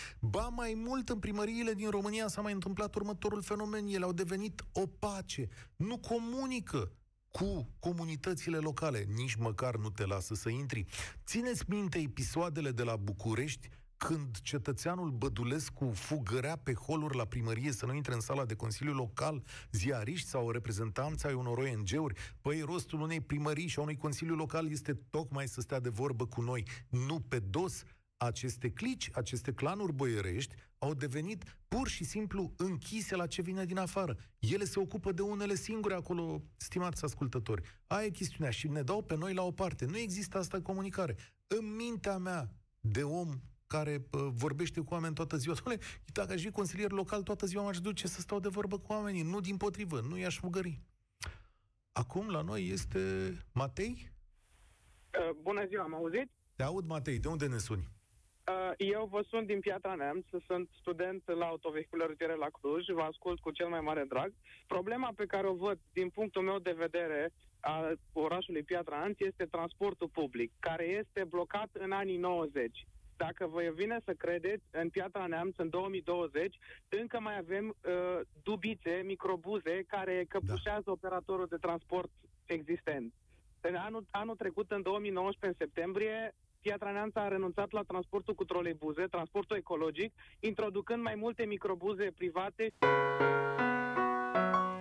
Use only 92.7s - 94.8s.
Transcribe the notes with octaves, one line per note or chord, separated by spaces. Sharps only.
C#3 B4
C#3 A#4
B3
B3 F#4
F#3 E5
C#6